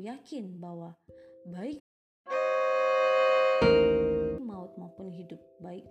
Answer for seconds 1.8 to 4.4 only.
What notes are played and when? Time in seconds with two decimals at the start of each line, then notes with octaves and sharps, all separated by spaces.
2.28 F#4 C5 C#5 D#5
3.62 A1 D#2 A#4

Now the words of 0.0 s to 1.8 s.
yakin bahwa baik